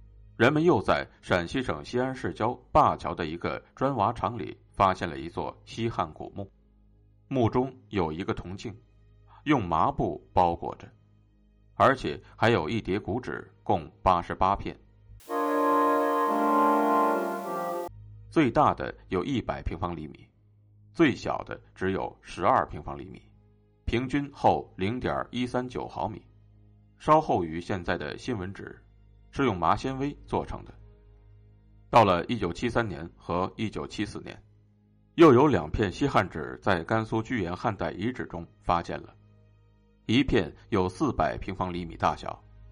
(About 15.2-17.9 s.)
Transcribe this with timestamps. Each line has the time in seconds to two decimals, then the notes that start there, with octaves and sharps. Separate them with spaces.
15.29 D4 F4 A#4 C#5 D#5
16.28 G3 A3 C#4 D4 F4 A#4
17.45 F3 G4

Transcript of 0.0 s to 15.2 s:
人们又在陕西省西安市郊灞桥的一个砖瓦厂里发现了一座西汉古墓，墓中有一个铜镜，用麻布包裹着，而且还有一叠古纸，共八十八片，